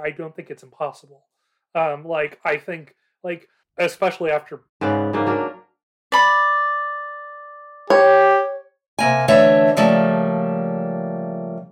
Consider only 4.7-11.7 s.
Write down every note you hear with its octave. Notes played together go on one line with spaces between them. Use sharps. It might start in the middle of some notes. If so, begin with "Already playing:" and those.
G#2 C#3 B3 D5
G#2 C#3 A#3
F#3 D4 A#4
D5 B5
G4 C#5
C3 A#3 G#5
D3 E3 A3 C#5 E5 F#5
C#3 F3 G3 A3 A#3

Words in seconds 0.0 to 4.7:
I don't think it's impossible. Um, like I think like especially after